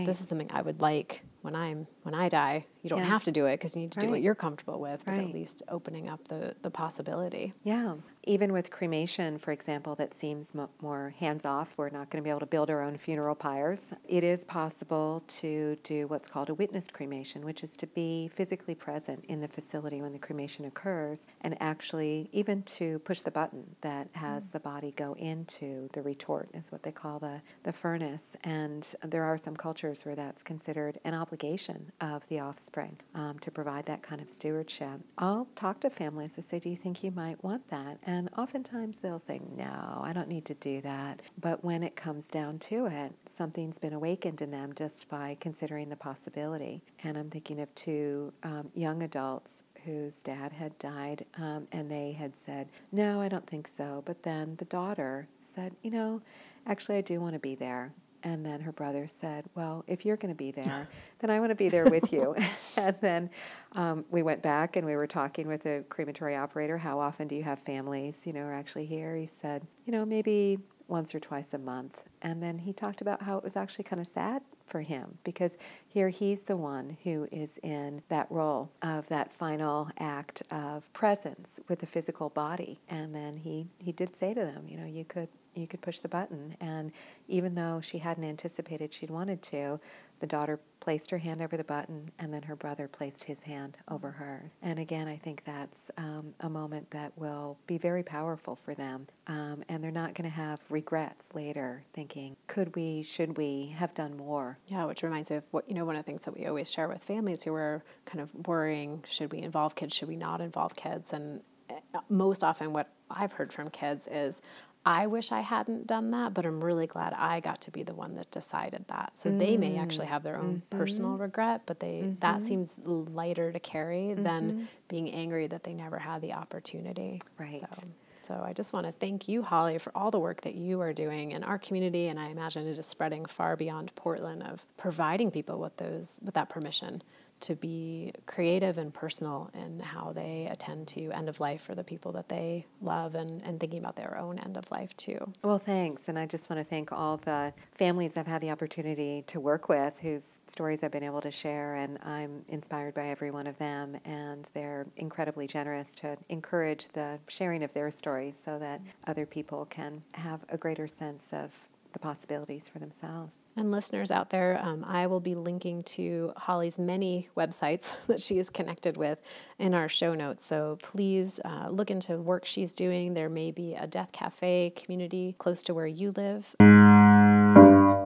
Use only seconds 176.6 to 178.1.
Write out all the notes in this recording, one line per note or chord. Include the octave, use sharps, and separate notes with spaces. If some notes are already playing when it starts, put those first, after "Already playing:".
Already playing: G#2
G2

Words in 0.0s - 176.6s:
Like, this is something I would like when I'm when I die, you don't yeah. have to do it because you need to right. do what you're comfortable with, but right. at least opening up the the possibility. Yeah. Even with cremation, for example, that seems m- more hands off. We're not going to be able to build our own funeral pyres. It is possible to do what's called a witnessed cremation, which is to be physically present in the facility when the cremation occurs and actually even to push the button that has mm. the body go into the retort, is what they call the, the furnace. And there are some cultures where that's considered an obligation of the offspring um, to provide that kind of stewardship. I'll talk to families and say, Do you think you might want that? And oftentimes they'll say, No, I don't need to do that. But when it comes down to it, something's been awakened in them just by considering the possibility. And I'm thinking of two um, young adults whose dad had died, um, and they had said, No, I don't think so. But then the daughter said, You know, actually, I do want to be there. And then her brother said, Well, if you're going to be there, then I want to be there with you. and then um, we went back and we were talking with the crematory operator. How often do you have families, you know, are actually here? He said, You know, maybe once or twice a month. And then he talked about how it was actually kind of sad for him because here he's the one who is in that role of that final act of presence with the physical body. And then he, he did say to them, you know, you could you could push the button. And even though she hadn't anticipated she'd wanted to, the daughter placed her hand over the button, and then her brother placed his hand over her. And again, I think that's um, a moment that will be very powerful for them. Um, and they're not going to have regrets later, thinking, could we, should we have done more? Yeah, which reminds me of what, you know, one of the things that we always share with families who are kind of worrying should we involve kids, should we not involve kids? And eh, most often, what I've heard from kids is, I wish I hadn't done that, but I'm really glad I got to be the one that decided that. So mm they may actually have their own mm-hmm. personal regret, but they mm-hmm. that seems lighter to carry mm-hmm. than being angry that they never had the opportunity. Right. So, so I just want to thank you, Holly, for all the work that you are doing in our community, and I imagine it is spreading far beyond Portland of providing people with those with that permission to be creative and personal in how they attend to end of life for the people that they love and, and thinking about their own end of life too. Well, thanks. And I just want to thank all the families I've had the opportunity to work with whose stories I've been able to share. And I'm inspired by every one of them. And they're incredibly generous to encourage the sharing of their stories so that other people can have a greater sense of the possibilities for themselves. And listeners out there, um, I will be linking to Holly's many websites that she is connected with in our show notes. So please uh, look into work she's doing. There may be a death cafe community close to where you live.